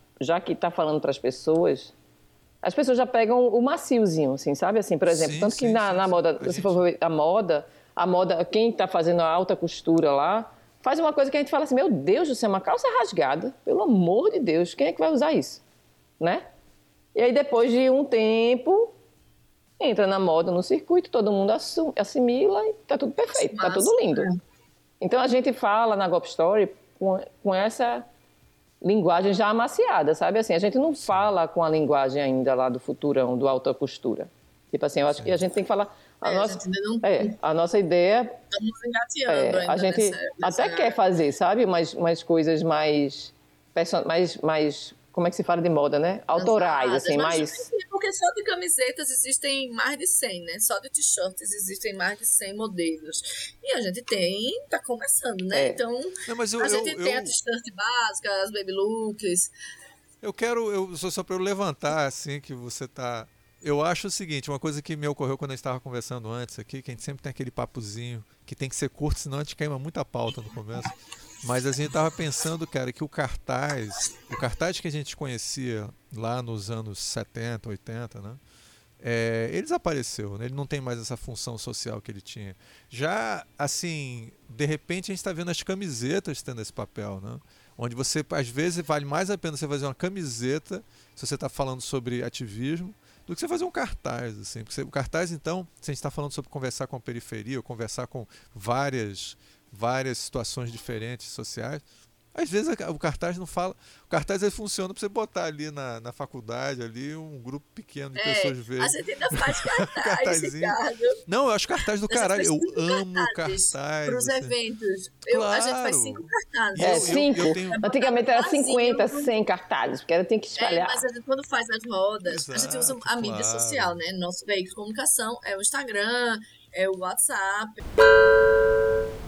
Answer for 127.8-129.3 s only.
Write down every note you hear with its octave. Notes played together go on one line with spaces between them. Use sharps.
A4 C#5 B5 F6 G6